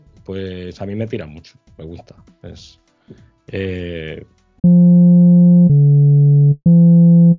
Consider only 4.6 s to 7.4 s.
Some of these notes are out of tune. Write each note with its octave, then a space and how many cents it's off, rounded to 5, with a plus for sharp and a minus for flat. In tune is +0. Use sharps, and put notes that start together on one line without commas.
F3 +10
D3 -40
F3 -45